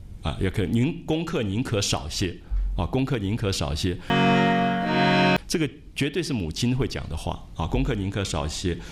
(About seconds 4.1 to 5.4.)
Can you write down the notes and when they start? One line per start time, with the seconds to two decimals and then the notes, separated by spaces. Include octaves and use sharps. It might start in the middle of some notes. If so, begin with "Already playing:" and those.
Already playing: C#3 F#3 A#3
4.84 C#3 F#3 A#3 D#4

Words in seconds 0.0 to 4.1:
啊！也可宁功课宁可少些啊，功课宁可少些。